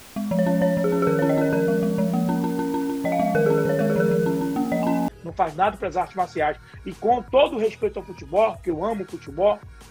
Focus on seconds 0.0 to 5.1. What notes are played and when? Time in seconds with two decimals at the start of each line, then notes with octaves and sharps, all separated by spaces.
0.16 G#3
0.31 F3
0.39 C#5
0.46 C#4
0.61 F3 C#5
0.77 F3
0.84 G#4
0.92 C#4
1.02 G#4
1.07 D#3 A#4
1.19 C#4 C#5
1.29 D#5
1.37 C#4 A#4
1.53 F3 A#4
1.68 G#3
1.83 G#3
1.98 F3
2.13 A#3
2.29 C#4
2.44 C#4
2.59 C#4
2.74 C#4
2.90 C#4
3.04 F3 D#5
3.12 F5
3.19 G#3
3.35 D#3 A#4
3.46 C#4 G#4
3.58 A#4
3.65 D#3 C#5
3.79 G#3 A#4
3.90 G#4
3.96 F3 A#4
4.11 F3
4.26 C#4
4.41 C#4
4.56 A#3
4.72 F3 D#5
4.83 C#4 G#5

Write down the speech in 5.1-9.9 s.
não faz nada para as artes marciais. E com todo o respeito ao futebol, que eu amo futebol,